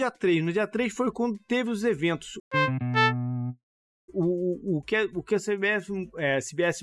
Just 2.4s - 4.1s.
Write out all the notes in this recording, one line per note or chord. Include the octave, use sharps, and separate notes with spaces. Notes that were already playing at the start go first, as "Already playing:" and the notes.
D3 C5
C3
B2
A4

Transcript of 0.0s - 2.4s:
dia 3, no dia 3 foi quando teve os eventos.